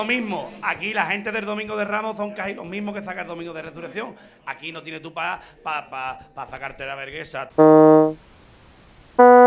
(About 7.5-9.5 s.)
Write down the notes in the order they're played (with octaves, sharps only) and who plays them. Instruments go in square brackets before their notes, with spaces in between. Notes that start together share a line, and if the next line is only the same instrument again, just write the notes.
[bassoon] D#3
B3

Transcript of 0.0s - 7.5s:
mismo. Aquí la gente del Domingo de Ramos son casi los mismos que saca el Domingo de Resurrección. Aquí no tienes tú para pa, pa, pa sacarte la vergüenza.